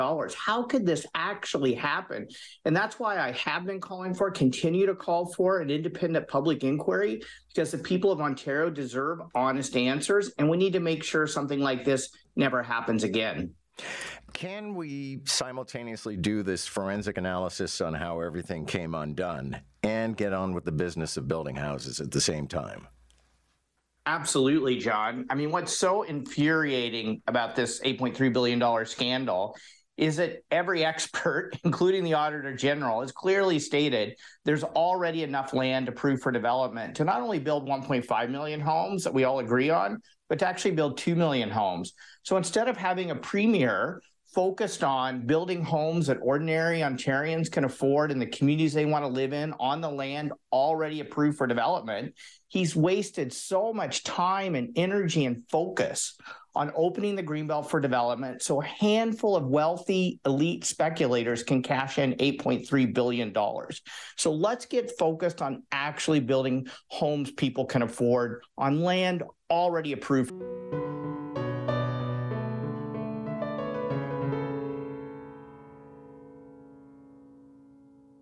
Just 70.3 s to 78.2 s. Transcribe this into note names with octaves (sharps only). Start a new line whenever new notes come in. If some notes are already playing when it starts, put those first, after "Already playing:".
Already playing: F#3
B3
D3 B4
D3
B2 C#5
B2 D5
B2
A3
D3
A3
D3 E5
D5
B3 C#5
B4
C#3 C#5
B4
C#3
A4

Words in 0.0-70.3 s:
How could this actually happen? And that's why I have been calling for, continue to call for an independent public inquiry because the people of Ontario deserve honest answers. And we need to make sure something like this never happens again. Can we simultaneously do this forensic analysis on how everything came undone and get on with the business of building houses at the same time? Absolutely, John. I mean, what's so infuriating about this $8.3 billion scandal is that every expert, including the Auditor General, has clearly stated there's already enough land approved for development to not only build 1.5 million homes that we all agree on, but to actually build 2 million homes. So instead of having a premier focused on building homes that ordinary Ontarians can afford in the communities they want to live in on the land already approved for development, he's wasted so much time and energy and focus on opening the greenbelt for development so a handful of wealthy elite speculators can cash in 8.3 billion dollars. So let's get focused on actually building homes people can afford on land already approved